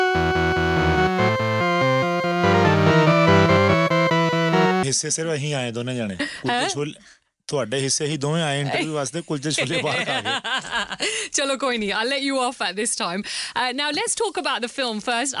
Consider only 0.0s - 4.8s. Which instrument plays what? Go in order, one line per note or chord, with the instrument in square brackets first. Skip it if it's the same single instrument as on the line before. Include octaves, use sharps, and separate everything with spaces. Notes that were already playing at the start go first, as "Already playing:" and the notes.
Already playing: [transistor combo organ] F#4
E2
E2
E2
D#2
F#3
A2 C5
A2
F3
C3
F3
F3
G2 B4
A#4
D#3 A4
E3 A#4
E3 D5
G2 B4
G2 C5
E3 C#5
E3 C5
E3 B4
E3
F#3 A#4